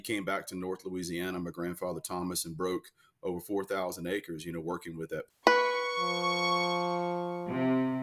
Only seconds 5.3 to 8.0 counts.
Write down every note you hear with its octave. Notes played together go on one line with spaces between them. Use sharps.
B4 C#6
F3
C3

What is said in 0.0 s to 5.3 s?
came back to North Louisiana. My grandfather Thomas and broke over four thousand acres. You know, working with that